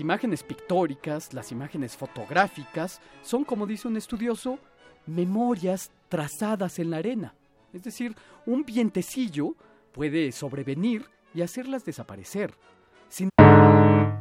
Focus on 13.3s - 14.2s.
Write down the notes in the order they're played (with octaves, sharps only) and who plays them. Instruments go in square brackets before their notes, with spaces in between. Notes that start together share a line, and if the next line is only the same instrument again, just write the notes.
[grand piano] G#2 D3